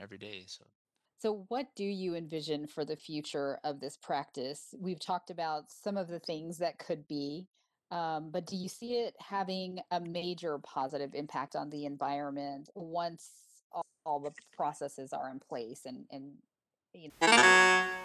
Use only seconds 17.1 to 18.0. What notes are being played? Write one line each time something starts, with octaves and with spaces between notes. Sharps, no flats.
E3
A3
A#3
B2
F#3